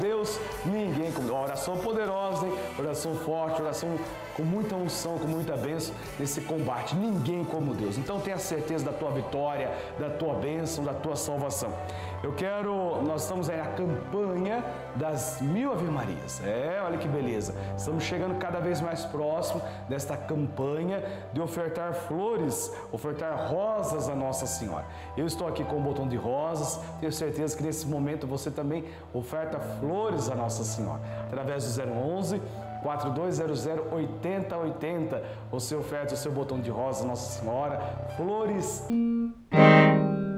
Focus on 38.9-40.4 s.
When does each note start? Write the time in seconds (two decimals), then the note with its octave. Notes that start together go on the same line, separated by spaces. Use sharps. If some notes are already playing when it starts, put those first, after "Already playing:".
Already playing: A#3
39.53 D#3 G3 G#3 C4 D#4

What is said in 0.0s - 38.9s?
Deus, como Deus. Oração poderosa, hein? oração forte, oração com muita unção, com muita bênção nesse combate. Ninguém como Deus. Então tenha certeza da tua vitória, da tua bênção, da tua salvação. Eu quero, nós estamos aí na campanha das mil Ave Marias. É, olha que beleza. Estamos chegando cada vez mais próximo desta campanha de ofertar flores, ofertar rosas a Nossa Senhora. Eu estou aqui com o botão de rosas, tenho certeza que nesse momento você também oferta flores a Nossa Senhora. Através do 011 4200 8080. Você oferta o seu botão de rosa, Nossa Senhora. Flores